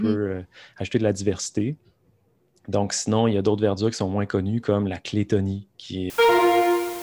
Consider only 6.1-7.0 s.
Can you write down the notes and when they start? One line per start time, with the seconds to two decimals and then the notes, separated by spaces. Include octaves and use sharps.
6.18 A#4
6.28 F4
6.38 F4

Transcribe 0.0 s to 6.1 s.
peu euh, ajouter de la diversité. Donc, sinon, il y a d'autres verdures qui sont moins connues, comme la clétonie, qui